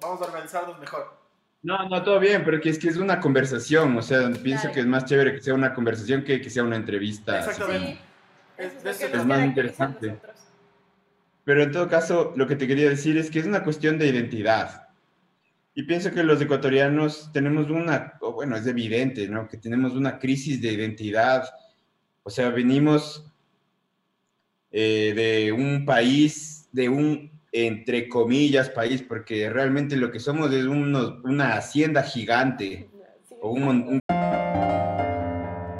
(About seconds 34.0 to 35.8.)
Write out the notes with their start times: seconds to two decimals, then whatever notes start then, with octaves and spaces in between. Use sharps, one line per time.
34.09 F3 F5
34.22 D#5
34.31 F3 D5 F5
34.54 G2 G5
34.62 F5
34.69 D#5 G5
34.77 G2
34.98 F2 D5 F5
35.21 F2
35.43 F2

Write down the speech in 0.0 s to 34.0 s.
Vamos a organizarnos mejor. No, no, todo bien, pero que es que es una conversación, o sea, pienso Claro. que es más chévere que sea una conversación que que sea una entrevista. Exactamente. Sí, Es- es, nos es más interesante. Pero en todo caso, lo que te quería decir es que es una cuestión de identidad. Y pienso que los ecuatorianos tenemos una, o bueno, es evidente, ¿no? Que tenemos una crisis de identidad. O sea, venimos eh, de un país, de un, entre comillas, país, porque realmente lo que somos es unos- una hacienda gigante, Sí, o un,